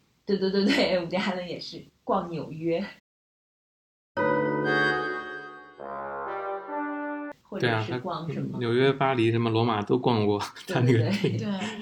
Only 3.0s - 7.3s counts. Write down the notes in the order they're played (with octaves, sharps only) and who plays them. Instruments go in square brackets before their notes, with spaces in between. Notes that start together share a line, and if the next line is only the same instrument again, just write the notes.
[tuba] D2 [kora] D#4 B4 [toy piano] C#5
[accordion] F#4 G#4 G6
[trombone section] C#2
G3
D4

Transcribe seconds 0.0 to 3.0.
对对对对，伍迪艾伦也是逛纽约